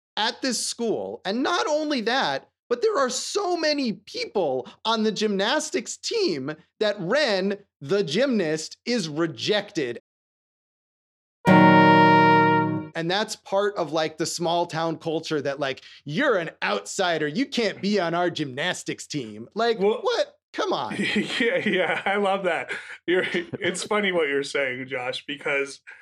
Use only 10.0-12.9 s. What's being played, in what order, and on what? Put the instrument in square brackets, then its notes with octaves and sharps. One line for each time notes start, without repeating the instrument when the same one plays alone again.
[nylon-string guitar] A#2 D#3 F#3 [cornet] A#4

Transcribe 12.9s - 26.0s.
And that's part of like the small town culture that, like, you're an outsider. You can't be on our gymnastics team. Like, well, what? Come on. yeah, yeah, I love that. You're, it's funny what you're saying, Josh, because